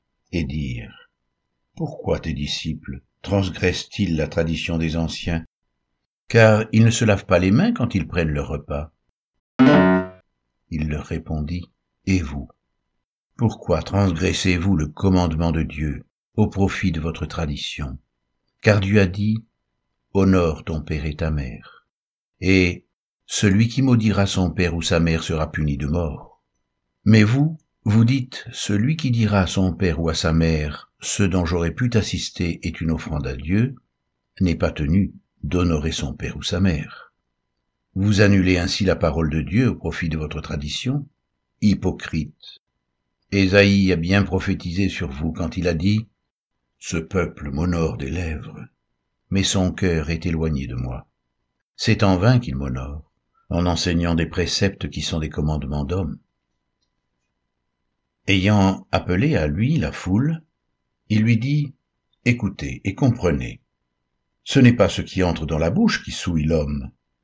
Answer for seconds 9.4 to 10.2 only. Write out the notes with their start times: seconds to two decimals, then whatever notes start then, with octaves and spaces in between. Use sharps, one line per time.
9.59 C3
9.66 D3
9.73 F#2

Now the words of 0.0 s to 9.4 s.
et dirent Pourquoi tes disciples transgressent-ils la tradition des anciens? Car ils ne se lavent pas les mains quand ils prennent leur repas.